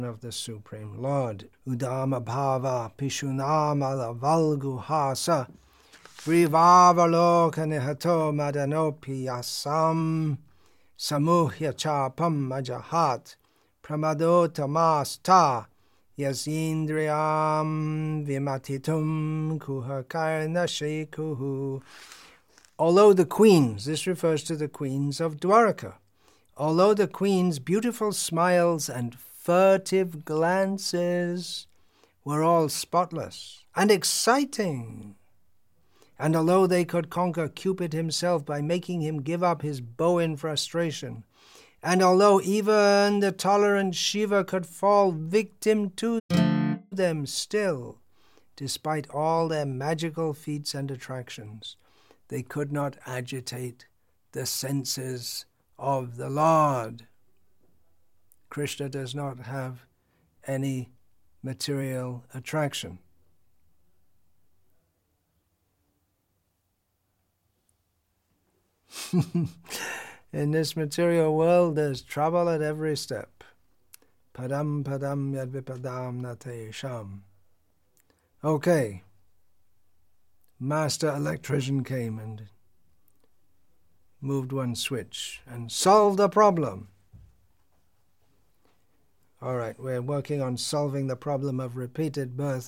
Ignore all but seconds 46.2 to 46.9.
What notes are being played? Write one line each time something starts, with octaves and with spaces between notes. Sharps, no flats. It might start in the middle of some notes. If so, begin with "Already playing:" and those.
D3 F3 A3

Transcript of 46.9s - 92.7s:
them still, despite all their magical feats and attractions, they could not agitate the senses of the Lord. Krishna does not have any material attraction. In this material world, there's trouble at every step. Padam padam yadvipadam natesham. Okay. Master electrician came and moved one switch and solved the problem. All right, we're working on solving the problem of repeated birth